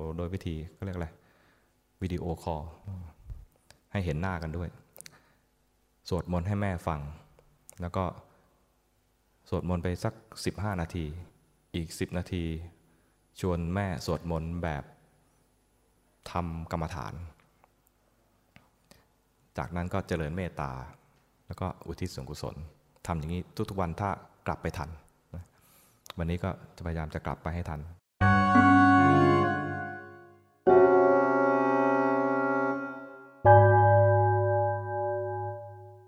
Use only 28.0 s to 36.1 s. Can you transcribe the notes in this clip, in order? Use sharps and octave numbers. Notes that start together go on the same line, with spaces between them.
G2 C#5 F#5
C#4
D3 G#3 F4
C3 C#4 F#4 C#5 E5
G#2 F#4 D5 G#5 B5 G6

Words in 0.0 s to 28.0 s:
โดยวิธีก็เรียกอะไรวิดีโอคอลให้เห็นหน้ากันด้วยสวดมนต์ให้แม่ฟังแล้วก็สวดมนต์ไปสัก 15 นาที อีก 10 นาที ชวนแม่สวดมนต์แบบทำกรรมฐานจากนั้นก็เจริญเมตตาแล้วก็อุทิศส่วนกุศลทำอย่างนี้ทุกๆวันถ้ากลับไปทันนะวันนี้ก็จะพยายามจะกลับไปให้ทัน